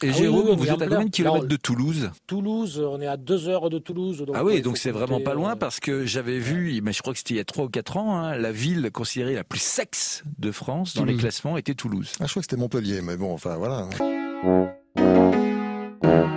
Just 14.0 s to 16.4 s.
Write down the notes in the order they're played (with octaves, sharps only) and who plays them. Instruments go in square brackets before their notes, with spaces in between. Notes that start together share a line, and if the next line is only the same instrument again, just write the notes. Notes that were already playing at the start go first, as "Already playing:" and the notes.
Already playing: [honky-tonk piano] C#4 E4
[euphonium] F#2
[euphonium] F#2 [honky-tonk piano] B3 D#4
[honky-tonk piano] A#3 C#4
G#3 B3
[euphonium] E2 [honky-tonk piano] D#3 F#3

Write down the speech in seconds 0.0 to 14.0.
Et Ah Jérôme, oui, oui, vous êtes à combien de kilomètres de Toulouse? Toulouse, on est à deux heures de Toulouse. Donc Ah oui, donc c'est vraiment pas loin euh, parce que j'avais vu, mais je crois que c'était il y a trois ou quatre ans, hein, la ville considérée la plus sexe de France dans les Toulouse. classements était Toulouse. Ah, je crois que c'était Montpellier, mais bon, enfin voilà.